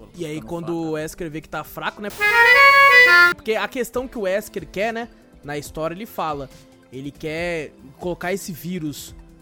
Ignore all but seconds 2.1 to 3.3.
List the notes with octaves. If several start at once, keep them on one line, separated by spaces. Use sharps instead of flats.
G#4
A#4
B4
C#5
C#5
B4
F4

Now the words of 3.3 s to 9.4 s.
Porque a questão que o Wesker quer, né? Na história, ele fala. Ele quer colocar esse vírus